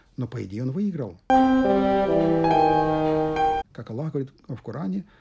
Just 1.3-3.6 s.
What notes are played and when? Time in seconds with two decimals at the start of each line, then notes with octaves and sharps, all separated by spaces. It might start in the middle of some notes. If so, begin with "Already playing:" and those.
Already playing: C4 G5
1.64 G3
2.07 E3
2.44 G#5
2.50 D#3 G5
3.36 G5